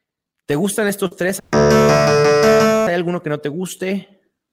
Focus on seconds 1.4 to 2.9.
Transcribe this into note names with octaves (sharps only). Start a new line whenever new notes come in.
D2
A3
D3
D3
D3
A3
A3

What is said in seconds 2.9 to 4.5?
¿Hay alguno que no te guste?